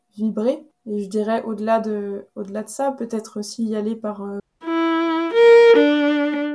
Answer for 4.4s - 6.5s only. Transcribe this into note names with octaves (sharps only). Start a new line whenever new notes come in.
E4
A#4
D4